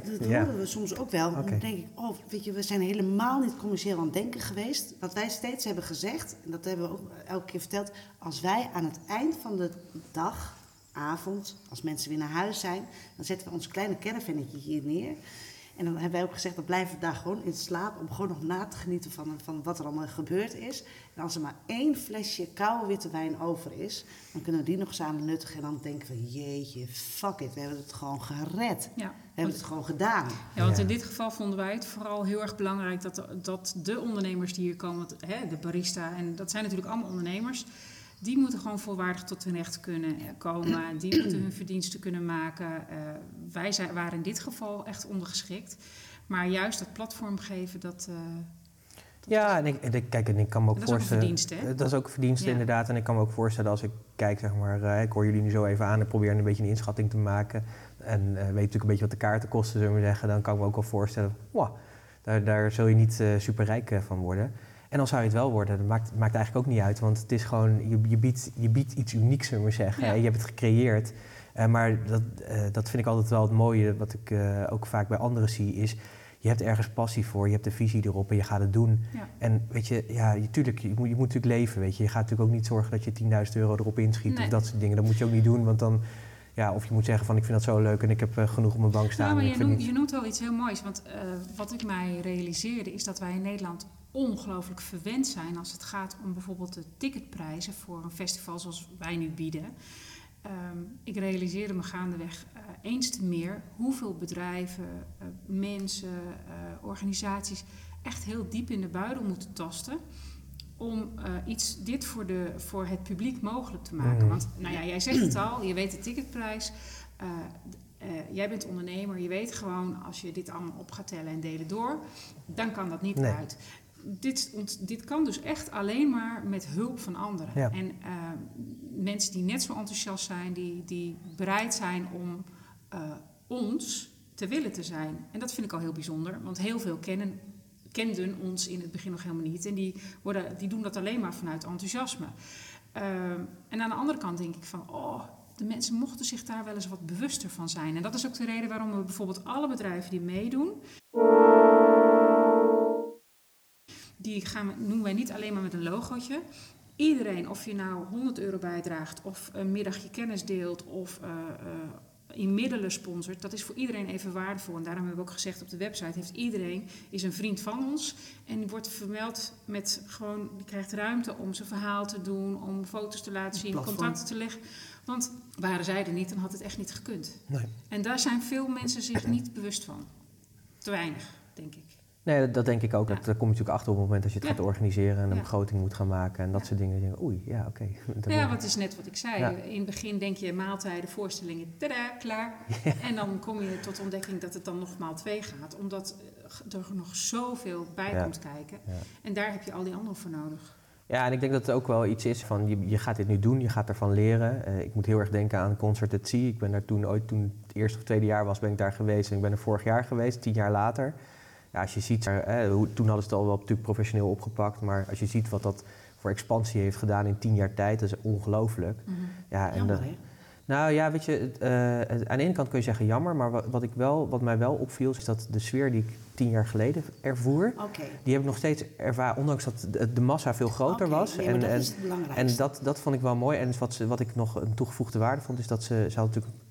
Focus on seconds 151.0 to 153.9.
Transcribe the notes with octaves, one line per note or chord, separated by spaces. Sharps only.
A3 A#3 D4 E4 A4 A#4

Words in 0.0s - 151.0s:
dat Ja. horen we soms ook wel. Oké. Dan denk ik, oh, weet je, we zijn helemaal niet commercieel aan het denken geweest. Wat wij steeds hebben gezegd, en dat hebben we ook elke keer verteld. Als wij aan het eind van de dag, avond, als mensen weer naar huis zijn, dan zetten we ons kleine caravannetje hier neer. En dan hebben wij ook gezegd, dan blijven we daar gewoon in slaap om gewoon nog na te genieten van, van wat er allemaal gebeurd is. En als er maar één flesje koude witte wijn over is, dan kunnen we die nog samen nuttigen. En dan denken we, jeetje, fuck it, we hebben het gewoon gered. Ja. We hebben het gewoon gedaan. Ja, want Ja. in dit geval vonden wij het vooral heel erg belangrijk dat, de- dat de ondernemers die hier komen, hè, de barista, en dat zijn natuurlijk allemaal ondernemers, die moeten gewoon volwaardig tot hun recht kunnen eh, komen. Die moeten hun verdiensten kunnen maken. Eh, wij zijn, waren in dit geval echt ondergeschikt. Maar juist dat platform geven, dat. eh, Ja, en ik, en ik- kijk, en ik kan me ook Dat is ook voorstellen... verdienste, hè? Dat is ook verdienste, Ja. inderdaad. En ik kan me ook voorstellen als ik kijk, zeg maar... ik hoor jullie nu zo even aan en probeer een beetje een inschatting te maken. En weet natuurlijk een beetje wat de kaarten kosten, zullen we zeggen. Dan kan ik me ook wel voorstellen, wow, daar, daar zul je niet super rijk van worden. En dan zou je het wel worden, dat maakt, maakt eigenlijk ook niet uit. Want het is gewoon, je, je, biedt, je biedt iets unieks, zullen we zeggen. Ja. Je hebt het gecreëerd. Eh, maar dat, eh, dat vind ik altijd wel het mooie, wat ik eh, ook vaak bij anderen zie, is... Je hebt ergens passie voor, je hebt de visie erop en je gaat het doen. ja. En weet je, ja, je, tuurlijk, je, moet, je moet natuurlijk leven, weet je. Je gaat natuurlijk ook niet zorgen dat je 10.000 euro erop inschiet Nee. of dat soort dingen. Dat moet je ook niet doen, want dan, Ja, of je moet zeggen van ik vind dat zo leuk en ik heb genoeg op mijn bank staan. Nou, maar je noemt, je noemt wel iets heel moois. Want wat ik mij realiseerde is dat wij in Nederland ongelooflijk verwend zijn als het gaat om bijvoorbeeld de ticketprijzen voor een festival zoals wij nu bieden. Ehm, ik realiseerde me gaandeweg eh, eens te meer hoeveel bedrijven, eh, mensen, eh, organisaties echt heel diep in de buidel moeten tasten om iets, dit voor, de, voor het publiek mogelijk te maken. Mhm. Want nou ja, jij zegt het al, je weet de ticketprijs. Jij bent ondernemer, je weet gewoon als je dit allemaal op gaat tellen en delen door, dan kan dat niet Nee. uit. Dit, dit kan dus echt alleen maar met hulp van anderen. Ja. En eh, mensen die net zo enthousiast zijn, die, die bereid zijn om eh, ons te willen te zijn. En dat vind ik al heel bijzonder, want heel veel kennen, kenden ons in het begin nog helemaal niet. En die, worden, die doen dat alleen maar vanuit enthousiasme. Ehm, en aan de andere kant denk ik van, oh, de mensen mochten zich daar wel eens wat bewuster van zijn. En dat is ook de reden waarom we bijvoorbeeld alle bedrijven die meedoen,